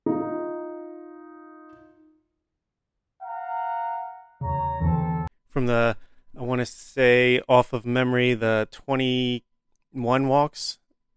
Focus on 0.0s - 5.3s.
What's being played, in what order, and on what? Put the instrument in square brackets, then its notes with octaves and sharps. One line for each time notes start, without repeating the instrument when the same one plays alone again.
[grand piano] D#4 F4
[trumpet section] F5 F#5 A#5
[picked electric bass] E2 C#3 [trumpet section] C#5 A#5
[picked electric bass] E2 D3 E3 [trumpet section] C4 A4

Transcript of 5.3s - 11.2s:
from the, I want to say, off of memory, the 21 walks